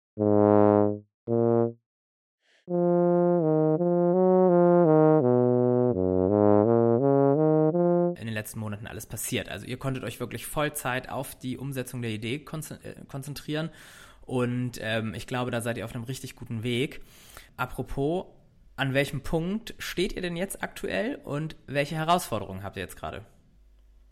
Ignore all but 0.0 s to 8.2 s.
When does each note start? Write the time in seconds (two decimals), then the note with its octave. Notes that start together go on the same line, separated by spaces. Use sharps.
0.20 G#2
1.27 A#2
2.70 F3
3.43 D#3
3.78 F3
4.14 F#3
4.49 F3
4.85 D#3
5.21 B2
5.93 F#2
6.29 G#2
6.65 A#2
7.00 C#3
7.37 D#3
7.72 F3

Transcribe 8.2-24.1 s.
in den letzten Monaten alles passiert. Also ihr konntet euch wirklich Vollzeit auf die Umsetzung der Idee äh, konzentrieren und ähm, ich glaube, da seid ihr auf einem richtig guten Weg. Apropos, an welchem Punkt steht ihr denn jetzt aktuell und welche Herausforderungen habt ihr jetzt gerade?